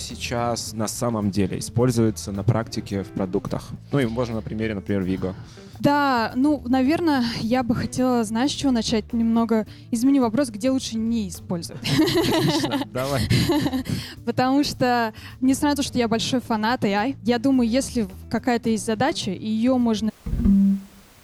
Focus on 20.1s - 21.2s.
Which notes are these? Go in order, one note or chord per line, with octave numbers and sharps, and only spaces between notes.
D#3
C#3
A#3
G3